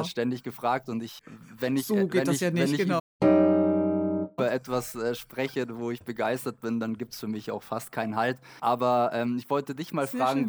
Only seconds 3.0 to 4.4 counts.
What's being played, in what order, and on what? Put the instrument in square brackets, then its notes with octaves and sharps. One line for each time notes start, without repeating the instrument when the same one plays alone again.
[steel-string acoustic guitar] F#2 G3 D#4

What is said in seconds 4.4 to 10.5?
über etwas äh, spreche, wo ich begeistert bin, dann gibt es für mich auch fast keinen Halt. Aber ähm, ich wollte dich mal Sehr fragen, schön.